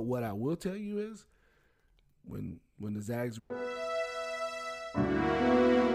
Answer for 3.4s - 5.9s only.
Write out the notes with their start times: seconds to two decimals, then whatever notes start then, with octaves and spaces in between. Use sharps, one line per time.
3.50 B3 E5
4.94 D2 G2 A#3 E4 F#4
5.39 B3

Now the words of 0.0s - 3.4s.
what I will tell you is, when when the Zags